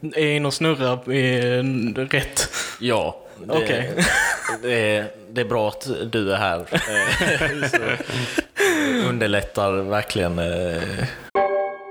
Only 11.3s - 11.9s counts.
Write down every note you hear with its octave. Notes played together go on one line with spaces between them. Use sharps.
G4 D5 G5